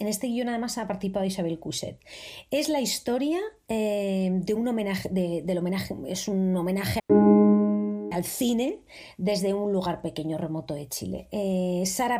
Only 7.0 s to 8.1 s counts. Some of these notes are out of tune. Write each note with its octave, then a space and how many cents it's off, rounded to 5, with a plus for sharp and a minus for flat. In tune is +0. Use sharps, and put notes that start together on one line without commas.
G#3 +0 D#4 +10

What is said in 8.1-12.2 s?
al cine desde un lugar pequeño remoto de Chile. Eh, Sara